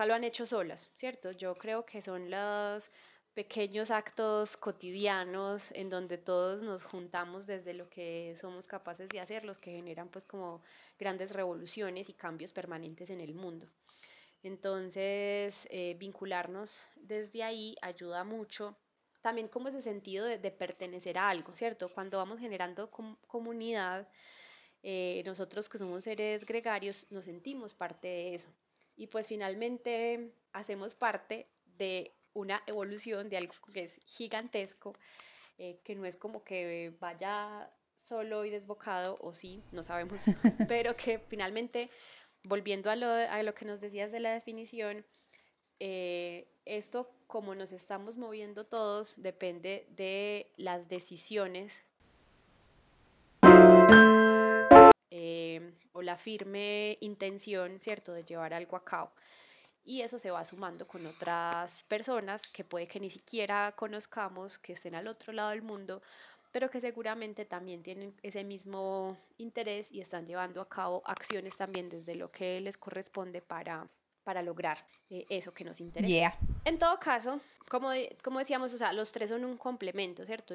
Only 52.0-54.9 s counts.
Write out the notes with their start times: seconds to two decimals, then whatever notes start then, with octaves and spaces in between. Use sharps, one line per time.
53.43 F#3 D#4 F4 C5 E5
53.89 A3 G6
54.71 C#4 F4 A4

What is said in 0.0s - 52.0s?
lo han hecho solas, ¿cierto? Yo creo que son las pequeños actos cotidianos en donde todos nos juntamos desde lo que somos capaces de hacer, los que generan pues como grandes revoluciones y cambios permanentes en el mundo. Entonces, eh, vincularnos desde ahí ayuda mucho. También como ese sentido de, pertenecer a algo, ¿cierto? Cuando vamos generando comunidad, eh, nosotros que somos seres gregarios nos sentimos parte de eso. Y pues finalmente hacemos parte de una evolución de algo que es gigantesco eh, que no es como que vaya solo y desbocado, o sí, no sabemos, pero que finalmente, volviendo a lo, a lo que nos decías de la definición, eh, esto como nos estamos moviendo todos depende de las decisiones